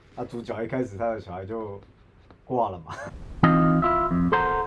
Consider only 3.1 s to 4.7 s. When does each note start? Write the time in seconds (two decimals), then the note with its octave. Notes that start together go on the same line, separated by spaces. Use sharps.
3.43 E3 C4 D#4 F4 D#5
3.82 E4 F4 E5
4.11 F2
4.32 A4 A#4 C5 F#5 A#5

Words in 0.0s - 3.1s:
他主角一开始他的小孩就挂了嘛，